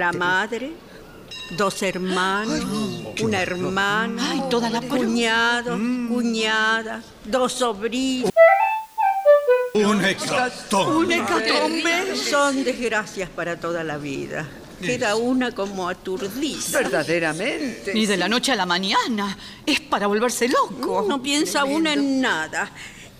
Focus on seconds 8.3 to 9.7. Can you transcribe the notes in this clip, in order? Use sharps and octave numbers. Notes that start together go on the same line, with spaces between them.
E5
G5
A5
A5
G5
D5
B4